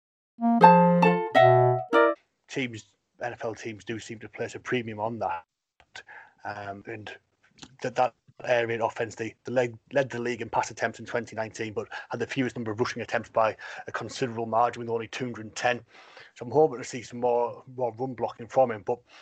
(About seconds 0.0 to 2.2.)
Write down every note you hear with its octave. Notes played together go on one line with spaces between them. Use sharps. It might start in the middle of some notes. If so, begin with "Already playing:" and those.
A#3
F3 G#4 C5 A5
F4 A4 A5
B2 D#5 E5 F#5
E4 A#4 D5 D#5